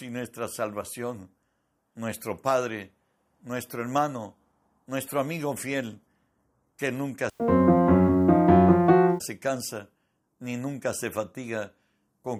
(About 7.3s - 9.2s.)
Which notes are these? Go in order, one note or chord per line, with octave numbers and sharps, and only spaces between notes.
A#3
F#2 C4
F3
F#2 C#4
F#2
F3 D#4
F#2 F4
F3 F4
F3 F#4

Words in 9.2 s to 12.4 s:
se cansa ni nunca se fatiga con